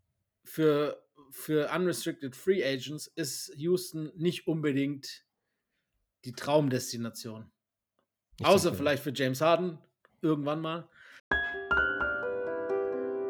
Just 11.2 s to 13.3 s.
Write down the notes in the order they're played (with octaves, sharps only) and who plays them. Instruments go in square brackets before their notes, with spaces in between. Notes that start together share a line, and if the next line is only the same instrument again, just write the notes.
[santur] F5 [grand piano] G#6
[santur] G4
[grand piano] F6
[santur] C5 [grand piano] F#6
[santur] D4 [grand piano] F6
[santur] B4
E4
G4
C4